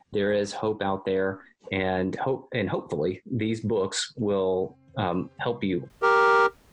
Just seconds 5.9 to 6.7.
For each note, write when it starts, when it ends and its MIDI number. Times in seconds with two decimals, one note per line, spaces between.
6.02 6.46 67
6.02 6.46 70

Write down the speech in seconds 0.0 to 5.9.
There is hope out there, and hope, and hopefully, these books will um, help you